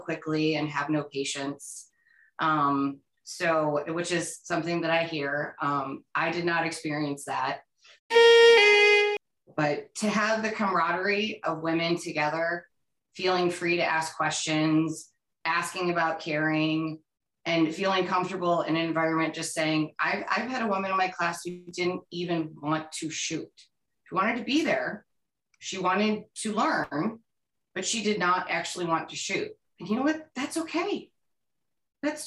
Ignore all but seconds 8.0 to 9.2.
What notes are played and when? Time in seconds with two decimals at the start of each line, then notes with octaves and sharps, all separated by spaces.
8.12 A#4
8.57 G#4